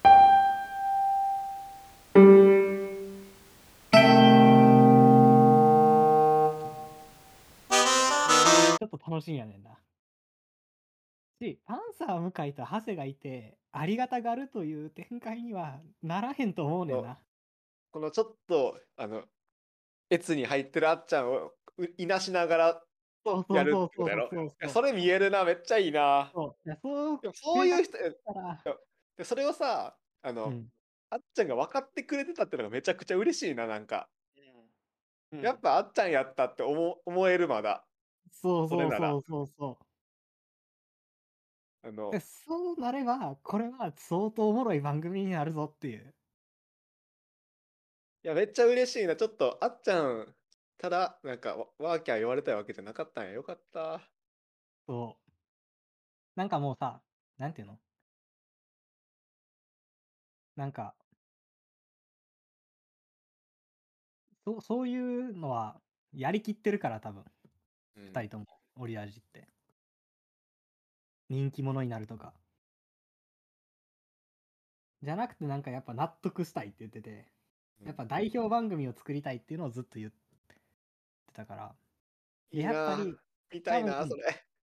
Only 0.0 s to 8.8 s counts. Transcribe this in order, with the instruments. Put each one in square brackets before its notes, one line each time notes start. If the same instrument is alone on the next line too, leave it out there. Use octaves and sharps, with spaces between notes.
[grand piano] G5
G3
[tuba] C3 [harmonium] D#3 [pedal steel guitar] A3 G5 [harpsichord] E5
[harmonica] B3 G4 D#5
C4
D4
D#3 B3 E6
E3 F3 D#4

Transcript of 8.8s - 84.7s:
ちょっと楽しいんやねんな。し、パンサー向井と長谷がいて、ありがたがるという展開にはならへんと思うねんな。このちょっと、あの、越に入ってるあっちゃんをういなしながらやるってことやろ？それ見えるな、めっちゃいいな。そういやそうそういう人、でそれをさ、あの、うんあっちゃんが分かってくれてたっていうのがめちゃくちゃ嬉しいな、なんか。うんやっぱあっちゃんやったって思思えるまだ。そうそうそれならそうそうそあのそうなれば、これは相当おもろい番組になるぞっていう。いや、めっちゃ嬉しいな。ちょっと、あっちゃん、ただ、なんか、わワーキャー言われたいわけじゃなかったんや。よかった。そう。なんかもうさ、なんていうの？なんか、そう、そういうのはやりきってるから多分、うん二人とも、オリラジって。人気者になるとか。じゃなくてなんかやっぱ納得したいって言ってて、やっぱ代表番組を作りたいっていうのをずっと言ってたから。でいいなやっぱり、見たいな、それ。